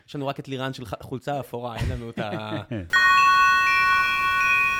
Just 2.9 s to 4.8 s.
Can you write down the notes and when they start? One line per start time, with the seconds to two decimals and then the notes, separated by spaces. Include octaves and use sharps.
2.93 C#6 F#6 A#6
3.18 E7
3.67 D7
3.90 C#6 F#6
4.41 D#7